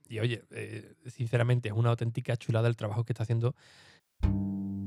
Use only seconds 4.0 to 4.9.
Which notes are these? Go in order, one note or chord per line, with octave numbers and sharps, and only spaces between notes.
G2 D#3